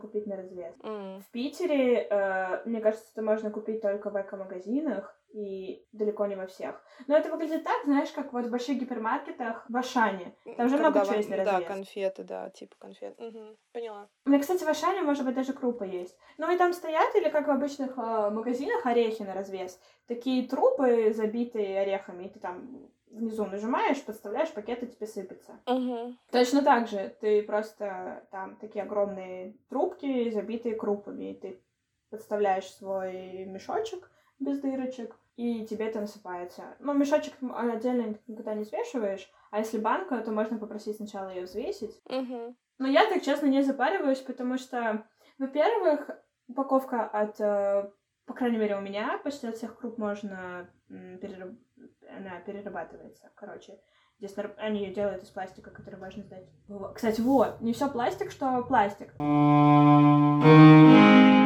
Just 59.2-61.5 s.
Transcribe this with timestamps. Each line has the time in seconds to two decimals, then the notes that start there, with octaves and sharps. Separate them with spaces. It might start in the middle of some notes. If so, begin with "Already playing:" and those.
Already playing: D3
60.42 D#3
60.87 G#3 C4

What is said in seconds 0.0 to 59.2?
купить на развес. М, В Питере, э, мне кажется, это можно купить только в эко-магазинах и далеко не во всех. Но это выглядит так, знаешь, как вот в больших гипермаркетах в Ашане. Там же когда много чего есть на Да, развес. конфеты, да, типа конфет. Мгм, Поняла. У меня, кстати, в Ашане, может быть, даже крупа есть. Ну и там стоят, или как в обычных э, магазинах, орехи на развес. Такие трубы, забитые орехами, и ты там внизу нажимаешь, подставляешь, пакет и тебе сыпется. Мгм. Точно так же. Ты просто там такие огромные трубки, забитые крупами. И ты подставляешь свой мешочек без дырочек, и тебе это насыпается. Но мешочек отдельно никогда не взвешиваешь, а если банка, то можно попросить сначала ее взвесить. Мгм. Но я так честно не запариваюсь, потому что, во-первых, упаковка от, э, по крайней мере, у меня почти от всех круп можно перераб- она перерабатывается, короче. Здесь нар- они ее делают из пластика, который можно сдать. Кстати, вот, не все пластик, что пластик.